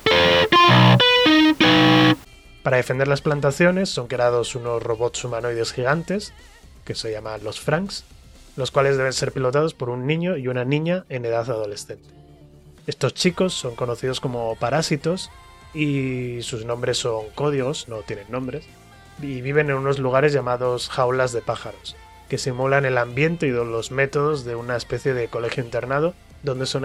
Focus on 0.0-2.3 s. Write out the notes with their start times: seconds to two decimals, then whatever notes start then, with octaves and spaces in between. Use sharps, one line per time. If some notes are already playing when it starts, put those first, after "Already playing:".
0.07 A4 C5
0.53 F4 C6
0.67 B1
1.00 B4
1.26 D#4
1.61 D#4 B4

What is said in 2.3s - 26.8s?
Para defender las plantaciones son creados unos robots humanoides gigantes, que se llaman los Franks, los cuales deben ser pilotados por un niño y una niña en edad adolescente. Estos chicos son conocidos como parásitos y sus nombres son códigos, no tienen nombres, y viven en unos lugares llamados jaulas de pájaros, que simulan el ambiente y los métodos de una especie de colegio internado donde son